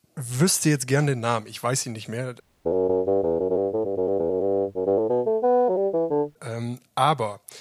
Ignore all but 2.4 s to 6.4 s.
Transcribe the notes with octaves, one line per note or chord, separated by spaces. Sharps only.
E2
F#2
F#2
G2
E2
F#2
F#2
G2
A2
G2
F#2
G2
E2
F#2
G2
F#2
G2
A2
B2
A3
B3
F#3
G3
E3
D3